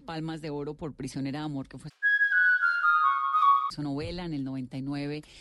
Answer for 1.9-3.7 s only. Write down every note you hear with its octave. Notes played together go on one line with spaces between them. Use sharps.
G#6
G#6
F#6
F6
D#6
C#6
D#6
C#6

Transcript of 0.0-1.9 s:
Palmas de Oro por Prisionera de Amor, que fue